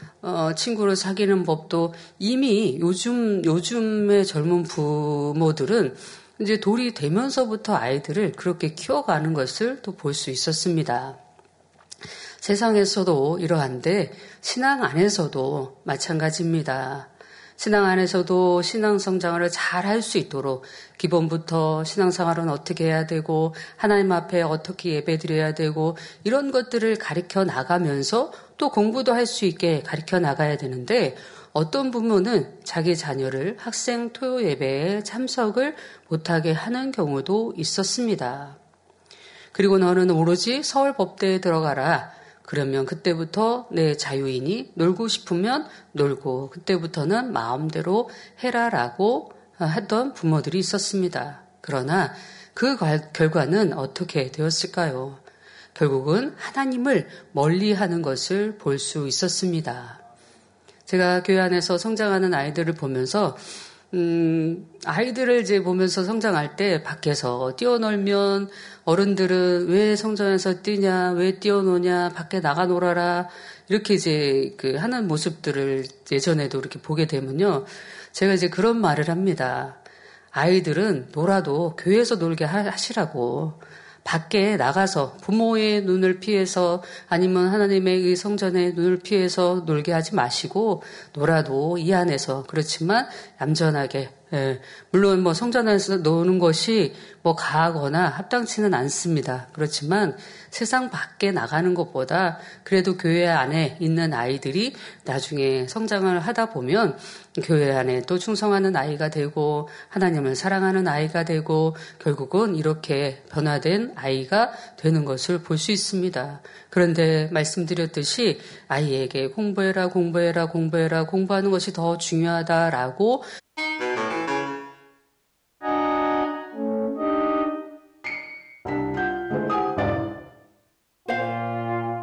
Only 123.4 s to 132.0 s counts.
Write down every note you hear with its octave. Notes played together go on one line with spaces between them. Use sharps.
D#4
B2
A2
E3
C#3
D4 F#4 D#5 F#5 G#5 A#5
A3 C#4
D4 D#4 G4 D#5
C7 C#7
C2 D4 B6
F4 F#5 G6
D3 G#3 A3 E4 C5
G4 F#5 G#5 D#6
E1 C#2 G#2 E4 D5 A6
A#2 F4 C5 F5